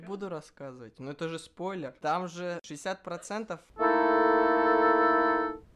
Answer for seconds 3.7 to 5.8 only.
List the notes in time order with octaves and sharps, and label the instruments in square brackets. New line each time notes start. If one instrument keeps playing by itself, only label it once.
[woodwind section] A3 A#3 D#4 E4 A4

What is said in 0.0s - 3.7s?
буду рассказывать, но это же спойлер. Там же 60%